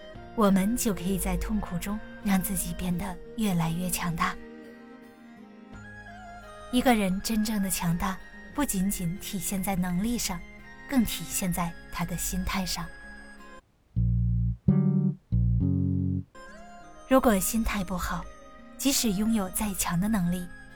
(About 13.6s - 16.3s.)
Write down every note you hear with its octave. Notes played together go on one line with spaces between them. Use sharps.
A#1
D3 F#3 G3
A#1
F#2 C#3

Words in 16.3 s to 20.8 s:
如果心态不好，即使拥有再强的能力，